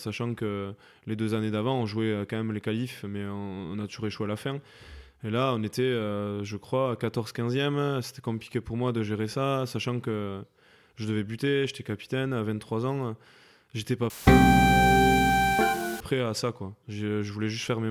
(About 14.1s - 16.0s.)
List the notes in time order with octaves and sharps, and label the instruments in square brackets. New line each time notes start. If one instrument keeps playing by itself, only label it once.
[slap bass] B1 C#3 [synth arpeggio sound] A3 C4 G4 [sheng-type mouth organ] G5
[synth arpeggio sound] A3 F4 F#6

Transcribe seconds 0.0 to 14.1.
sachant que les deux années d'avant on jouait euh, quand même les qualifs, mais on, a toujours échoué à la fin. Et là, on était, je crois, à 14-15e. C'était compliqué pour moi de gérer ça, sachant que je devais buter, j'étais capitaine à 23 ans. J'étais pas